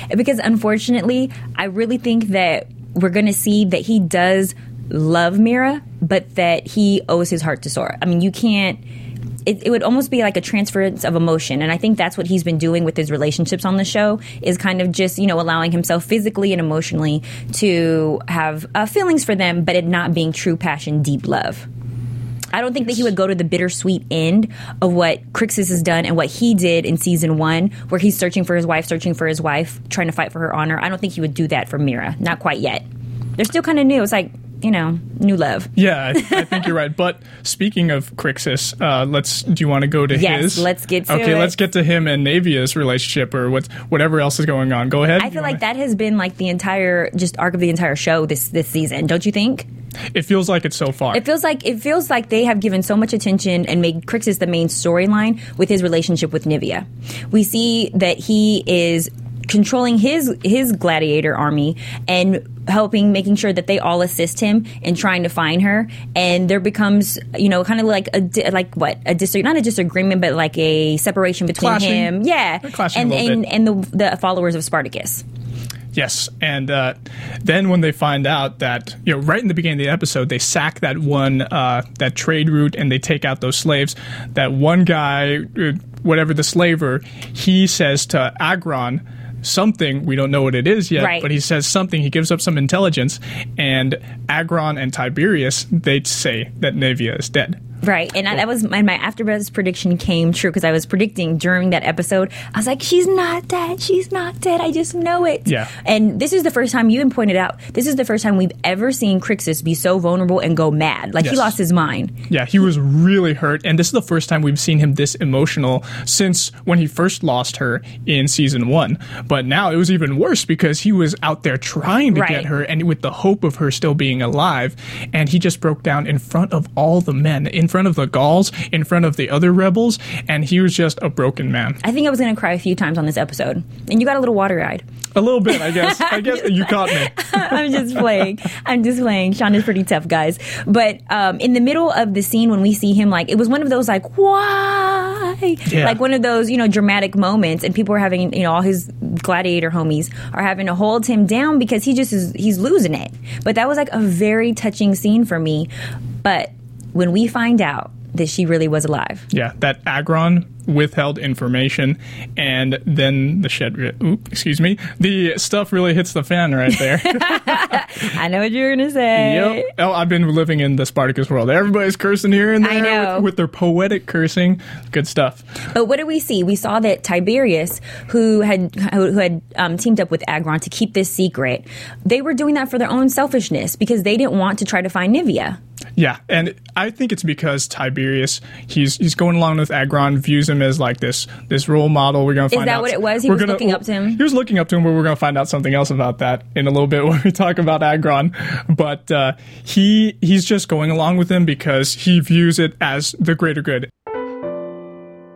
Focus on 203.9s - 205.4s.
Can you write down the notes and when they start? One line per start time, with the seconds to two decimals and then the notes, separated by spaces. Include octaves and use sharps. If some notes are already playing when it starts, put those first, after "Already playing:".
204.07 A4
204.14 C4 B4
204.43 F3 D5